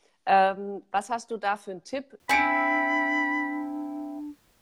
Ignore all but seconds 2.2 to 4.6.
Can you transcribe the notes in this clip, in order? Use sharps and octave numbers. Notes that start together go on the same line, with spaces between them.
C4 D4 E4 G#5 B5 C#7 D7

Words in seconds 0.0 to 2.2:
ähm, was hast du da für einen Tipp?